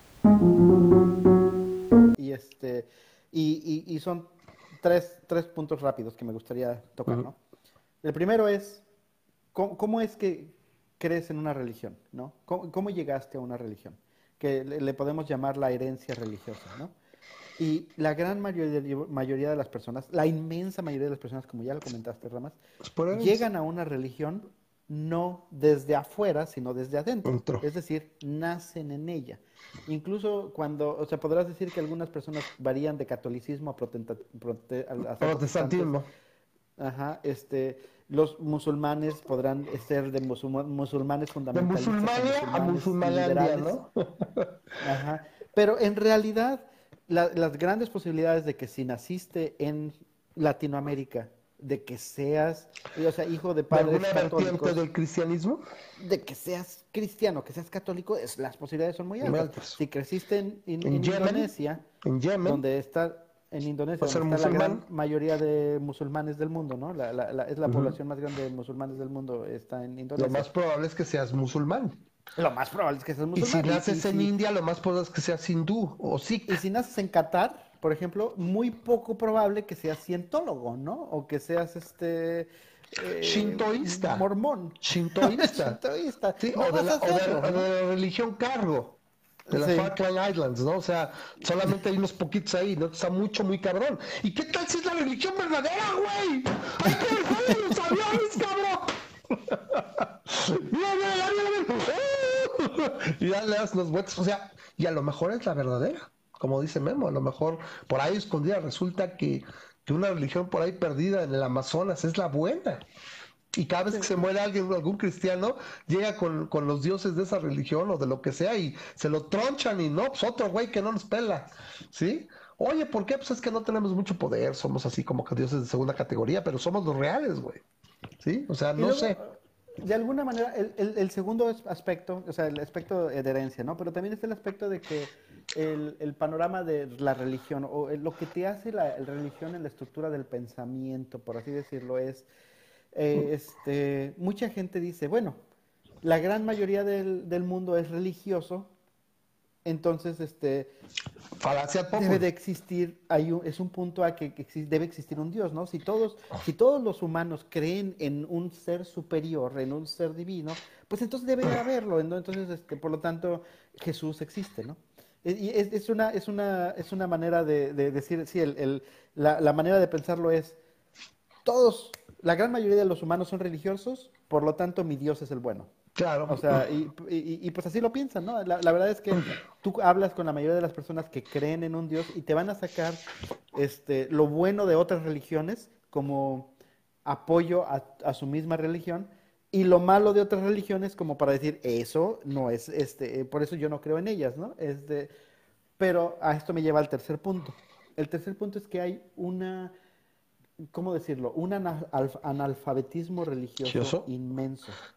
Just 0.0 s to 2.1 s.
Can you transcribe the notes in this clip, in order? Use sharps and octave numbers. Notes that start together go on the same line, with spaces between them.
G#3
F3
F3
F#3
F3
F#3
F#3
A#3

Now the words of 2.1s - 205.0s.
Y, este, y, y, son tres, tres puntos rápidos que me gustaría tocar, ¿no? El primero es ¿Cómo, es que crees en una religión? ¿no? ¿Cómo, llegaste a una religión? Que le, podemos llamar la herencia religiosa, ¿no? Y la gran mayoría, mayoría de las personas, la inmensa mayoría de las personas, como ya lo comentaste, Ramas, llegan a una religión no desde afuera, sino desde adentro. Es decir, nacen en ella. Incluso cuando, o sea, podrás decir que algunas personas varían de catolicismo a, protestantismo Ajá, este, los musulmanes podrán ser de musulmanes fundamentalistas. De musulmania a musulmania, ¿no? Ajá. Pero en realidad, las grandes posibilidades de que si naciste en Latinoamérica, de que seas, o sea, hijo de padres ¿De católicos, del cristianismo? De que seas cristiano, que seas católico, es, las posibilidades son muy altas. Si creciste en, Indonesia, en Yemen, donde está en Indonesia, donde está la gran mayoría de musulmanes del mundo, ¿no? La, es la población más grande de musulmanes del mundo, está en Indonesia. Lo más probable es que seas musulmán. Lo más probable es que seas musulmán. Y si naces en India, lo más probable es que seas hindú o sikh. Y si naces en Qatar, por ejemplo, muy poco probable que seas cientólogo, ¿no? O que seas este... Eh, Shintoísta. Mormón. Shintoísta. Shintoísta. Sí, o, de la, religión cargo de las Falkland Islands, ¿no? O sea, solamente hay unos poquitos ahí, ¿no? Está mucho, muy cabrón. ¿Y qué tal si es la religión verdadera, güey? ¡Hay que dejar los aviones, cabrón! ¡Mira, mira, mira, mira! Y ya le das los vueltas, o sea, y a lo mejor es la verdadera, como dice Memo, a lo mejor por ahí escondida resulta que, que una religión por ahí perdida en el Amazonas es la buena. Y cada vez que se muere alguien, algún cristiano, llega con, los dioses de esa religión o de lo que sea y se lo tronchan y no, pues otro güey que no nos pela, ¿sí? Oye, ¿por qué? Pues es que no tenemos mucho poder, somos así como que dioses de segunda categoría, pero somos los reales, güey, ¿sí? O sea, no sé. De alguna manera, el, segundo aspecto, o sea, el aspecto de herencia, ¿no? Pero también está el aspecto de que el, panorama de la religión, o lo que te hace la religión en la estructura del pensamiento, por así decirlo, es eh, este, mucha gente dice, bueno, la gran mayoría del, mundo es religioso, entonces este debe de existir, hay un, es un punto a que, debe existir un Dios, ¿no? Si todos, si todos los humanos creen en un ser superior, en un ser divino, pues entonces debe de haberlo, Entonces, este, por lo tanto, Jesús existe, ¿no? Y es, una, es, una, es una manera de, decir, sí, el, la, la manera de pensarlo es, todos la gran mayoría de los humanos son religiosos, por lo tanto mi Dios es el bueno. Claro. O sea, y, pues así lo piensan, ¿no? La, verdad es que tú hablas con la mayoría de las personas que creen en un Dios y te van a sacar este, lo bueno de otras religiones como apoyo a, su misma religión y lo malo de otras religiones como para decir, eso no es, este, por eso yo no creo en ellas, ¿no? Este, pero a esto me lleva al tercer punto. El tercer punto es que hay una ¿cómo decirlo? Un analfabetismo religioso inmenso.